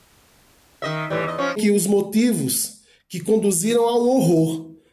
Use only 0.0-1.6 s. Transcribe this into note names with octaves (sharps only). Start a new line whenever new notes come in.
D#3 D#5 E5
A2 E3 G3
E2 D#5
F3 C#4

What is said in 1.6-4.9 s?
que os motivos que conduziram ao horror